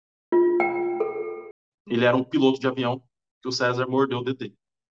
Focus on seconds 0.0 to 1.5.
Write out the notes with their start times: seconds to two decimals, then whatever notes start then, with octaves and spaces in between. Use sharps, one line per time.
0.32 F4
0.60 G5
1.00 A4